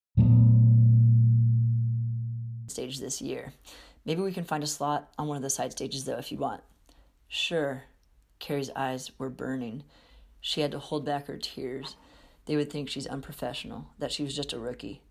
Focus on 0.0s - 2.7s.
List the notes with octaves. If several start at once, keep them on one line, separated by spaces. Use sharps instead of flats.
A#2 F#3 A3 B3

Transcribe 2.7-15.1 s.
stage this year. Maybe we can find a slot on one of the side stages though if you want. Sure. Carrie's eyes were burning. She had to hold back her tears. They would think she's unprofessional, that she was just a rookie.